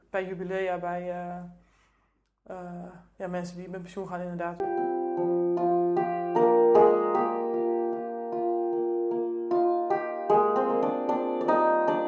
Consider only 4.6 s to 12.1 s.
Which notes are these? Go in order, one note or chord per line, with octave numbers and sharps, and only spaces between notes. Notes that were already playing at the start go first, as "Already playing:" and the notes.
Already playing: G3 F4 G4
C4
F3
F3 F4
F4 G4
A#3 D4 A#4
G#3 A#3 G#4
A#3 G4
F4
F4
F4
A#3
A#3
D#4 F4
D#4 G4
G#3 A#3 G#4
C4 C5
A#3
D4 D5
C4 D4 D5
D5
G3 D#4 D#5
G3 D4 D5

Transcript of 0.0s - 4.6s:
Bij jubilea, bij uh, uh, ja, mensen die met pensioen gaan inderdaad.